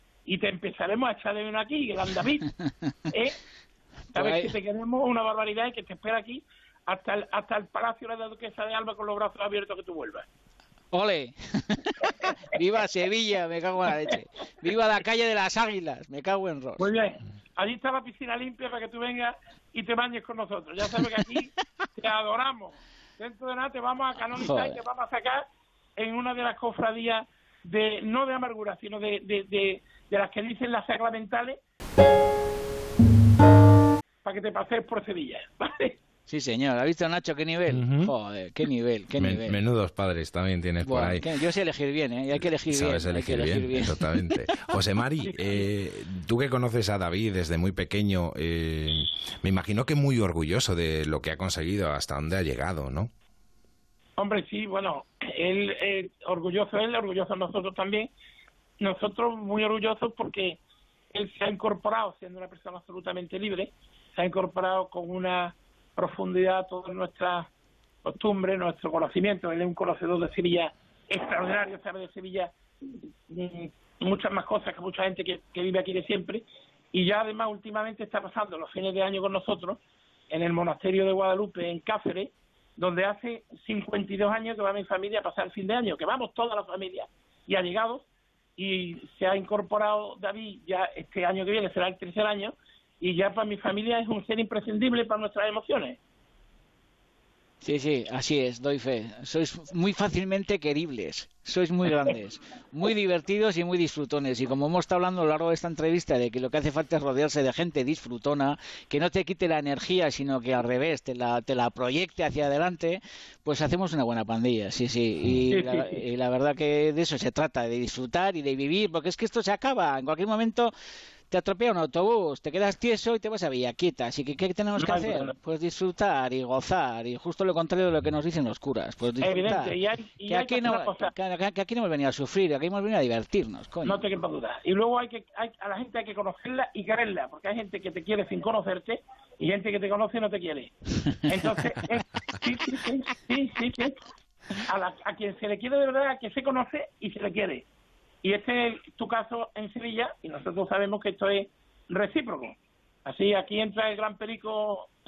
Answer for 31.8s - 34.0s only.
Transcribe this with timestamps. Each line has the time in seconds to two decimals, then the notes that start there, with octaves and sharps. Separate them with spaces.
31.98 G#4 C#5 F5
32.99 D#2 G#2 A#3
33.39 G#2 D4 A#4 D#5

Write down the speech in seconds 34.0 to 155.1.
para que te pases por Sevilla. ¿vale? Sí, señor. ¿Ha visto, Nacho, qué nivel? Joder, qué nivel, qué Men- nivel. menudos padres también tienes por ahí. que- yo sé elegir bien, ¿eh? Y hay que elegir Sabes bien. hay que elegir bien, exactamente. José Mari, eh, tú que conoces a David desde muy pequeño, eh, me imagino que muy orgulloso de lo que ha conseguido, hasta dónde ha llegado, ¿no? Hombre, sí, bueno, él, eh, orgulloso él, orgulloso nosotros también. Nosotros muy orgullosos porque él se ha incorporado, siendo una persona absolutamente libre, se ha incorporado con una profundidad todas nuestras costumbres, nuestro conocimiento. Él es un conocedor de Sevilla extraordinario, sabe de Sevilla mm, muchas más cosas que mucha gente que, que vive aquí de siempre. Y ya además últimamente está pasando los fines de año con nosotros en el monasterio de Guadalupe, en Cáceres, donde hace 52 años que va mi familia a pasar el fin de año, que vamos toda la familia y ha llegado y se ha incorporado David ya este año que viene, será el tercer año, y ya para mi familia es un ser imprescindible para nuestras emociones. Sí, sí, así es, doy fe. Sois muy fácilmente queribles, sois muy grandes, muy divertidos y muy disfrutones. Y como hemos estado hablando a lo largo de esta entrevista de que lo que hace falta es rodearse de gente disfrutona, que no te quite la energía, sino que al revés, te la, te la proyecte hacia adelante, pues hacemos una buena pandilla, sí, sí. Y, la, y la verdad que de eso se trata, de disfrutar y de vivir, porque es que esto se acaba. En cualquier momento te atropella un autobús, te quedas tieso y te vas a Villaquieta. Así que, ¿qué tenemos que hacer? Pues disfrutar y gozar. Y justo lo contrario de lo que nos dicen los curas. Pues disfrutar. Evidente, y hay- y que, hay aquí no, hacer una cosa. que, que aquí no hemos venido a sufrir, aquí hemos venido a divertirnos, coño. No te quepa duda. Y luego hay que hay, a la gente hay que conocerla y quererla, porque hay gente que te quiere sin conocerte y gente que te conoce y no te quiere. Entonces, es- sí, sí, sí, sí, sí, sí. A, la- a quien se le quiere de verdad, a quien se conoce y se le quiere. Y este es tu caso en Sevilla y nosotros sabemos que esto es recíproco. Así, aquí entra el gran Perico,